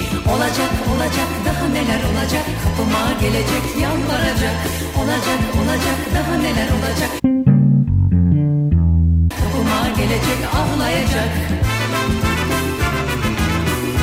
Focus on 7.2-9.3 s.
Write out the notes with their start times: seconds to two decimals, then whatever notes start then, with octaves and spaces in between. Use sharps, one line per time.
7.24 C4
7.46 C#3 G3 A3 A#3
7.87 F#1
8.12 F2
8.32 D3
8.72 E2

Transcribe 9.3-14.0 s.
Kapıma gelecek ağlayacak